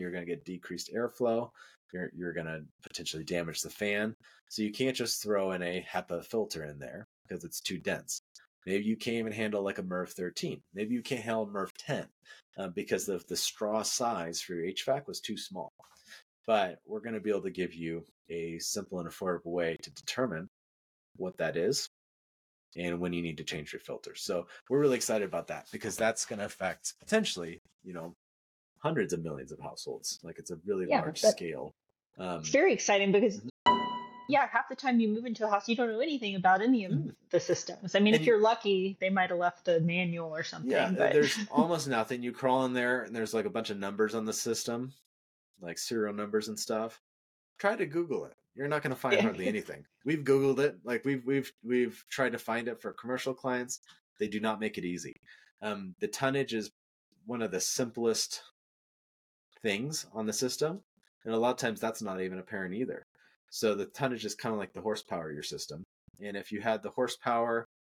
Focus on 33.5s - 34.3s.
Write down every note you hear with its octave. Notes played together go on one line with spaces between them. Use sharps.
B5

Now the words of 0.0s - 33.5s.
You're going to get decreased airflow. You're, you're going to potentially damage the fan. So you can't just throw in a HEPA filter in there because it's too dense. Maybe you can't even handle like a MERV 13. Maybe you can't handle MERV 10 uh, because of the straw size for your HVAC was too small. But we're going to be able to give you a simple and affordable way to determine what that is and when you need to change your filters. So we're really excited about that because that's going to affect potentially, you know, hundreds of millions of households. Like it's a really yeah, large scale. Um, it's very exciting because mm-hmm.